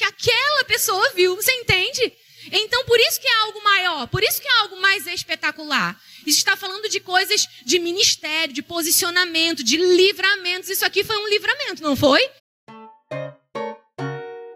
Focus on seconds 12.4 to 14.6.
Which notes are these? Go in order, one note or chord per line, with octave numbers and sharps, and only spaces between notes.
A3
C#3 C5 D#5
A3 A#4 C#5
C#3 F#4 A#4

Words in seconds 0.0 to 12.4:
aquela pessoa viu. Você entende? Então, por isso que é algo maior, por isso que é algo mais espetacular. Isso está falando de coisas de ministério, de posicionamento, de livramentos. Isso aqui foi um livramento, não foi?